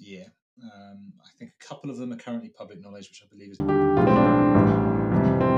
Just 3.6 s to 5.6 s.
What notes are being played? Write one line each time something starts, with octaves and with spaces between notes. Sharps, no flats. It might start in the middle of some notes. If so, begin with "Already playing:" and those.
Already playing: D#2 D3 G3
G4
B1 A2 F3 G#3 F4
C4
D4
C4
A1 A2 E3 G3
F2 C3 E3 G3
C4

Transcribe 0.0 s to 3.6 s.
year. Um, I think a couple of them are currently public knowledge, which I believe is